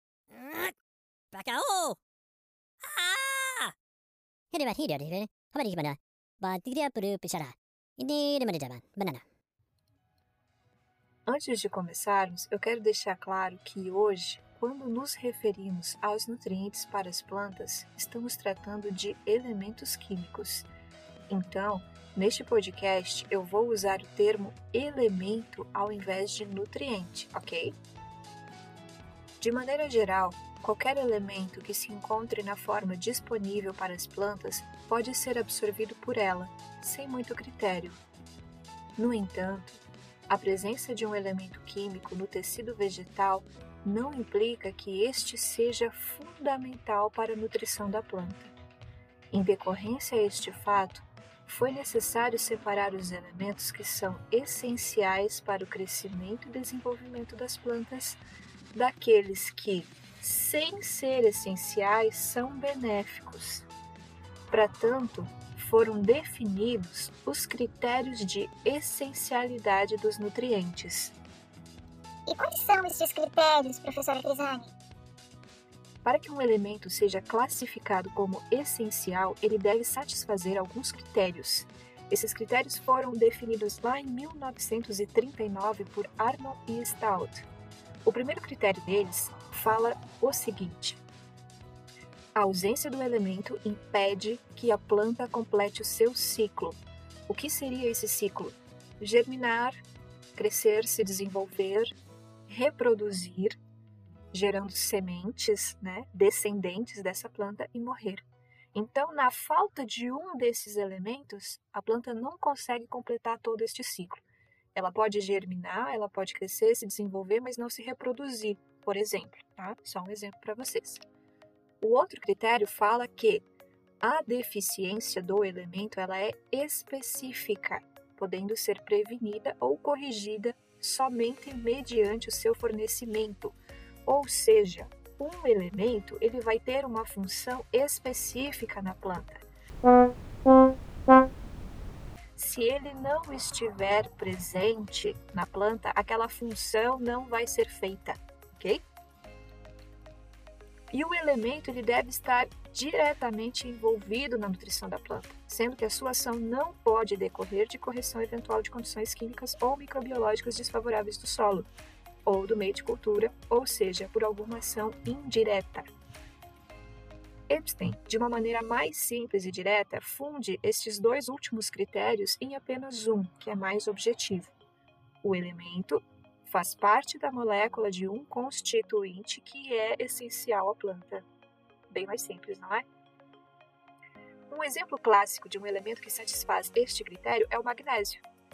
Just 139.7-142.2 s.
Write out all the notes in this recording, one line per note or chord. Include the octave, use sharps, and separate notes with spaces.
B3
C4
C4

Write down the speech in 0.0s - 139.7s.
Bakao! Ah! Jaban. Banana. Antes de começarmos, eu quero deixar claro que hoje, quando nos referimos aos nutrientes para as plantas, estamos tratando de elementos químicos. Então, neste podcast, eu vou usar o termo elemento ao invés de nutriente, ok? De maneira geral, qualquer elemento que se encontre na forma disponível para as plantas pode ser absorvido por ela, sem muito critério. No entanto, a presença de um elemento químico no tecido vegetal não implica que este seja fundamental para a nutrição da planta. Em decorrência a este fato, foi necessário separar os elementos que são essenciais para o crescimento e desenvolvimento das plantas daqueles que, sem ser essenciais, são benéficos. Para tanto, foram definidos os critérios de essencialidade dos nutrientes. E quais são esses critérios, professora Crisani? Para que um elemento seja classificado como essencial, ele deve satisfazer alguns critérios. Esses critérios foram definidos lá em 1939 por Arnold e Stout. O primeiro critério deles fala o seguinte: a ausência do elemento impede que a planta complete o seu ciclo. O que seria esse ciclo? Germinar, crescer, se desenvolver, reproduzir, gerando sementes, né, descendentes dessa planta e morrer. Então, na falta de um desses elementos, a planta não consegue completar todo este ciclo. Ela pode germinar, ela pode crescer, se desenvolver, mas não se reproduzir, por exemplo, tá? Só um exemplo para vocês. O outro critério fala que a deficiência do elemento ela é específica, podendo ser prevenida ou corrigida somente mediante o seu fornecimento. Ou seja, um elemento ele vai ter uma função específica na planta